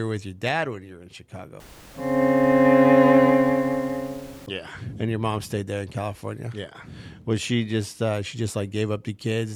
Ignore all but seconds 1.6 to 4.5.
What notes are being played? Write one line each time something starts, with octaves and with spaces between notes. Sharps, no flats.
C#3 C4